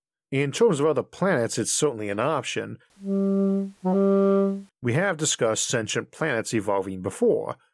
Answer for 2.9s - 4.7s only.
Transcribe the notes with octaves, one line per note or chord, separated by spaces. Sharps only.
G3
F#3
G3